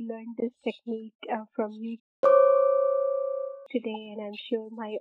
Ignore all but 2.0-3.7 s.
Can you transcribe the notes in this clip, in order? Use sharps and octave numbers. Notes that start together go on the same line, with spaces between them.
C5 C#5 D6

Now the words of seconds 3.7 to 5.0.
today and I'm sure my